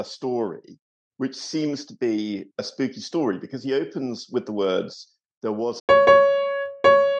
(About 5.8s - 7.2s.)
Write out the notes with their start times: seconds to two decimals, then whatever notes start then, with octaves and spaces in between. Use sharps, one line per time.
5.89 C#5
6.07 C#5
6.84 C#5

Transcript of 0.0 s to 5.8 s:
story, which seems to be a spooky story because he opens with the words, There was